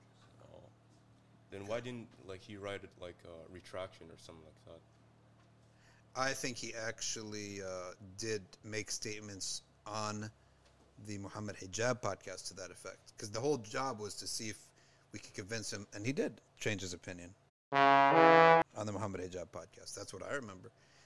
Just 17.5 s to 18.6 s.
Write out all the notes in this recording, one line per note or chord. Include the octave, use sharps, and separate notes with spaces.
C#3
E3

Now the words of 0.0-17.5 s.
Oh. Then why didn't like he write it like a retraction or something like that? I think he actually uh, did make statements on the Muhammad Hijab podcast to that effect. Because the whole job was to see if we could convince him, and he did change his opinion